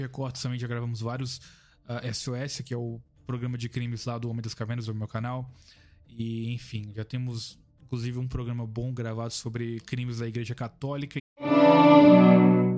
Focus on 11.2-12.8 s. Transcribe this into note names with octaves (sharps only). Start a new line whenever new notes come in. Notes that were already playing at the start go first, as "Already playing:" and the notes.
C#3 E3 D4
B2 F#3